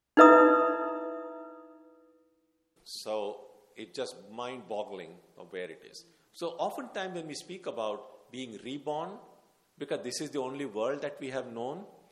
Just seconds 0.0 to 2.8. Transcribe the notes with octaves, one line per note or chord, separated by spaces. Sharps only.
D#4 E4 B4 E5 A#5 D#6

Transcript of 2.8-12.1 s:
So it's just mind boggling of where it is. So, oftentimes, when we speak about being reborn, because this is the only world that we have known,